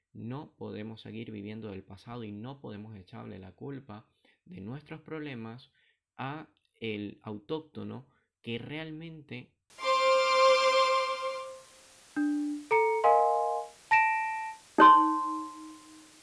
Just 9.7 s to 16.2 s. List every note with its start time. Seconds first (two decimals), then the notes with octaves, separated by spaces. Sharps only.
9.81 C5 C6 D6 F6
12.16 D4
12.71 A4 A#5 C#7
13.04 A#4 D#5 F5 G#5 C6
13.91 A5 A#6 D7 E7
14.78 D#4 C#5 C6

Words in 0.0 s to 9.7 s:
No podemos seguir viviendo del pasado y no podemos echarle la culpa de nuestros problemas a el autóctono que realmente,